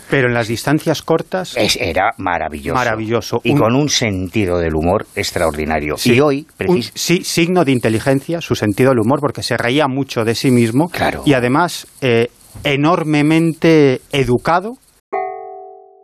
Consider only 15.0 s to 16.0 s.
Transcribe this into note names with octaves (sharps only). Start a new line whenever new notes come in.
G4 A4 E5 F#5 G5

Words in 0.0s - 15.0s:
Pero en las distancias cortas Es, era maravilloso. Maravilloso. Y Un- con un sentido del humor extraordinario. Sí, y hoy, un sí- signo de inteligencia, su sentido del humor, porque se reía mucho de sí mismo Claro. y además eh, enormemente educado